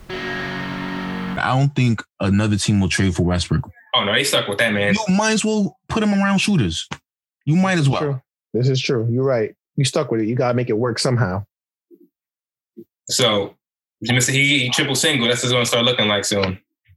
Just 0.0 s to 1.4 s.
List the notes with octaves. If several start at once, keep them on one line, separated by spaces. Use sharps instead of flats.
F#3 A#3